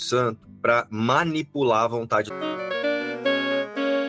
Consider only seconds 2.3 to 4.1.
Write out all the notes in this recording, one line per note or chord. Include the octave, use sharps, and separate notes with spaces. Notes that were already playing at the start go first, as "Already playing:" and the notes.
Already playing: C#3 F#3
D#4 D#5
A#2
D5
A#3 C#5
D4 D5
B2
G#3 C#4 C#5
G#3
A#3 C#4 C#5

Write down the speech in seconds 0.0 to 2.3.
Santo para manipular a vontade